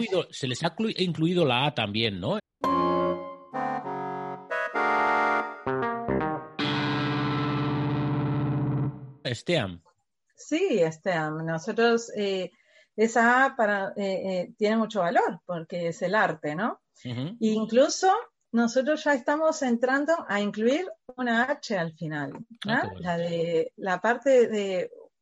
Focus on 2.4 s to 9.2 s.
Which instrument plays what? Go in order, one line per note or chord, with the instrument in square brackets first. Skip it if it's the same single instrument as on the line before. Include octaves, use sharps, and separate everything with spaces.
[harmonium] F2 C#4 [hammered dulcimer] C6
[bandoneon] D3 A3 B3 C4
C#3 F#3
B4 C#5 D#5 E5
A3 D4 F#4 G#4 A#4 F5
[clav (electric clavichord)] C3
A#3
C2
D#3
[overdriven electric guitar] C2 D3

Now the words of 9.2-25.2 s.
STEAM. Sí, STEAM. Nosotros esa A para, tiene mucho valor porque es el arte, ¿no? Uh -huh. Incluso nosotros ya estamos entrando a incluir una H al final, ¿no? ah, la de la parte de